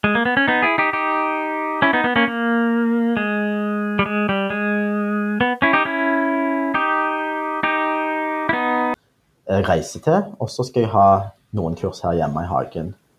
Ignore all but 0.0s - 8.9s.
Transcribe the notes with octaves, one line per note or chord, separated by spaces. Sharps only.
G#3
A#3
B3
C#4
B3 D#4
E4 G#4
D#4 G4
D#4 G4
C#4 E4
B3 D#4
B3
A#3 C#4
A#3
G#3
G3
G#3
G3
G#3
B3
C#4 E4
D#4 G4
C#4 E4
D#4 G4
D#4 G4
E4
B3 D#4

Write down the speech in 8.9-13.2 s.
jeg reiser til, og så skal jeg ha noen kurs her hjemme i hagen.